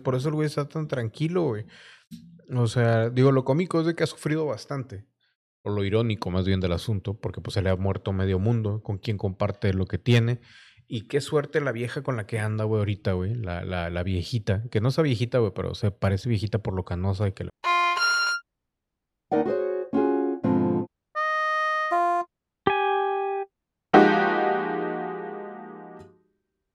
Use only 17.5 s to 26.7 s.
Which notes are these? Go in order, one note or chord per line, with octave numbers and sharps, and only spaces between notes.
F4
F6
D#2 D#4 A#4 D5 F#5
F#4 G#4 C5 C#5
C#4 F4 F#4 G#4
G#2 B2 D3 F3 C4 F4
D#5
F4
G4 G#5
F3 G#3 A#3 D#4 F#4 G4